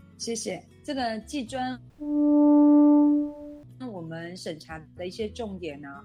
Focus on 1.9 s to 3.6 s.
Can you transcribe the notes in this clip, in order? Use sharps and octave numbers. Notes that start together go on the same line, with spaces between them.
D4